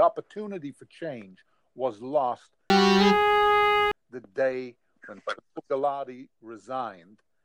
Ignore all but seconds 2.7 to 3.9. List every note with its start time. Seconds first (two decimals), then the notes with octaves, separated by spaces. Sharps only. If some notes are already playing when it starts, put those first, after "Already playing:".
Already playing: G3 F#4
3.00 G#4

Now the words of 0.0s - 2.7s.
opportunity for change was lost